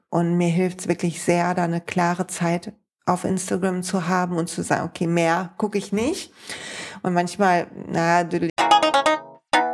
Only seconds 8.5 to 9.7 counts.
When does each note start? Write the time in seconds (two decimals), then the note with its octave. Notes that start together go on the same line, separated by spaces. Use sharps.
8.58 C#3 E3 A#3 F#4
8.71 G#4
8.83 D#4
8.94 C#4
9.06 D#4
9.53 E3 B3 D#4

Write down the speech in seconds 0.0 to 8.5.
Und mir hilft es wirklich sehr, da eine klare Zeit auf Instagram zu haben und zu sagen, okay, mehr gucke ich nicht. Und manchmal, naja, düdel